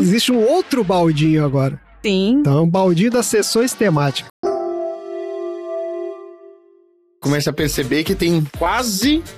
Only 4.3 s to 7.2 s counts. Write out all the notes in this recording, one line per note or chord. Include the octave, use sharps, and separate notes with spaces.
F4 G4 E5